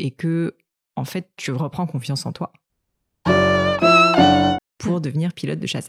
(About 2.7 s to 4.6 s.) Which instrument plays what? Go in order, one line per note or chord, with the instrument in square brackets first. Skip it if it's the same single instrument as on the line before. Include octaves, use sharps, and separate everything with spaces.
[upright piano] F#1 F#4 [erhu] D5
[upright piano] F3 E4 [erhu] E6
[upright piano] F#1 D4 F5 [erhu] F#5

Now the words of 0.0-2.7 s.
et que, en fait, tu reprends confiance en toi?